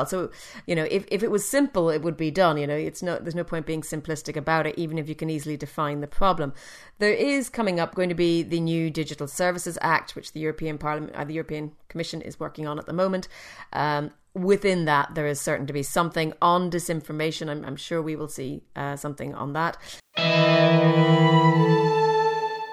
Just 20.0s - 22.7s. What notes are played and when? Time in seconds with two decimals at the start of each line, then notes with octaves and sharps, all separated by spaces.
20.18 D#3 E3 D#5 E5
20.90 B5
21.58 A4 A5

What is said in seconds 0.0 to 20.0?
So, you know, if if it was simple, it would be done. You know, it's no there's no point being simplistic about it, even if you can easily define the problem. There is coming up going to be the new Digital Services Act, which the European Parliament, uh, the European Commission is working on at the moment. Um, within that, there is certain to be something on disinformation. I'm, I'm sure we will see uh, something on that.